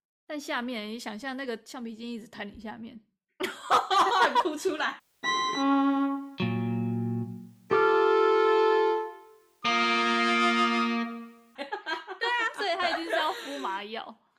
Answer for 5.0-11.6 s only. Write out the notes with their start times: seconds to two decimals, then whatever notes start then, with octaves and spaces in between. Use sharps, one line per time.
5.25 C6 B6
5.58 C#4
6.40 A#2 F#3
7.71 F4 G4 A4 D6 F6
9.65 A#3 F4 D#6